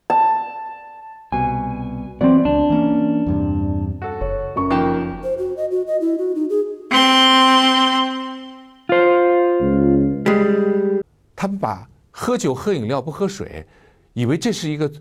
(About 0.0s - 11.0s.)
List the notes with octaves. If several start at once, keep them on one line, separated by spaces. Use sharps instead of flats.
A5
C2 B2 G#5
E3 F#3 B3 C4 D5
C#2 D4
E3 A#3 C#4
E2 G2 C3
F#4 A4
F#1 C#5
F#2 C#6
F2 D#3 A#3 G4 A5
C5
F#4
D#5
F#4
D#5
E4
F#4
D#4
G#4
C4 C6
F4 C5
C#2
G3 G#3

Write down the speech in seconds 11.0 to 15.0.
他们把喝酒、喝饮料不喝水，以为这是一个